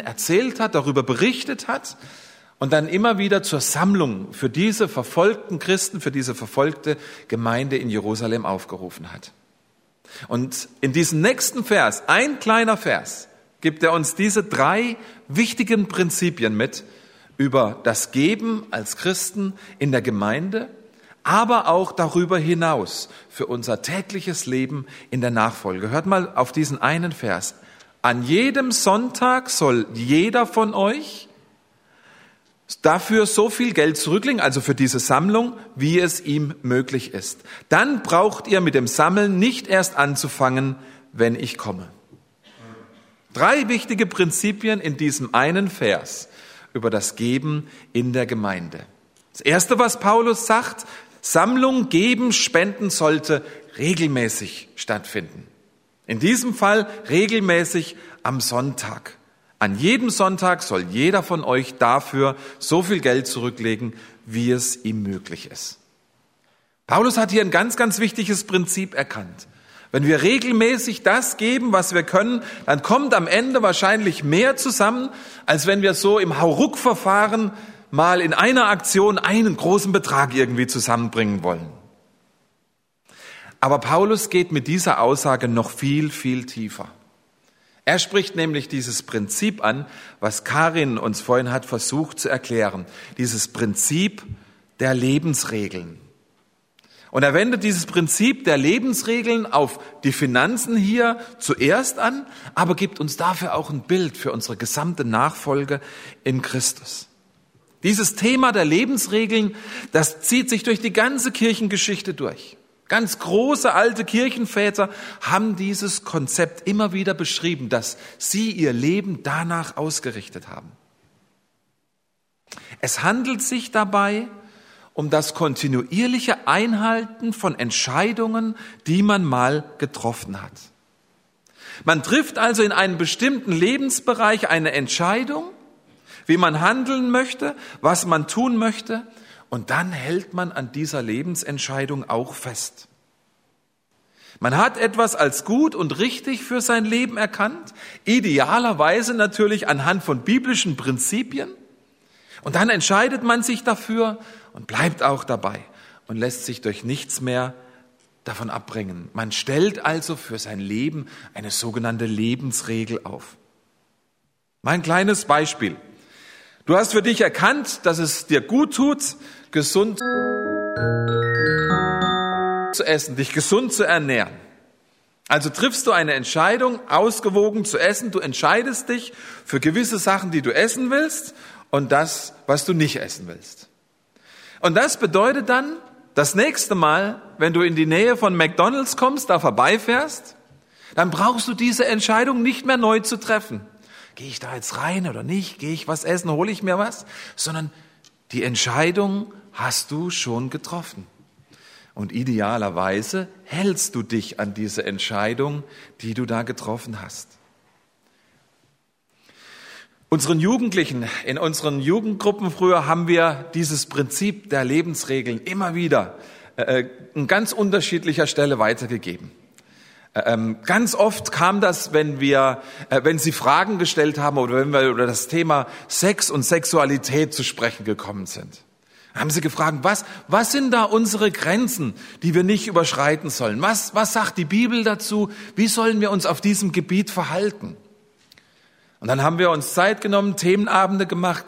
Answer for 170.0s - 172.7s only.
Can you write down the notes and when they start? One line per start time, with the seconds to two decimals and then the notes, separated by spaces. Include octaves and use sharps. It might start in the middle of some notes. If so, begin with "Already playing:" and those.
Already playing: B3 E6 G#6
170.14 G#3
170.45 D#4
170.76 A#2 F#6
171.08 A#3 E6
171.22 A#6
171.35 D#2 G#6
171.46 F#6
171.58 E6
171.70 F#3 D#6
172.01 F#3 D#6
172.32 F#4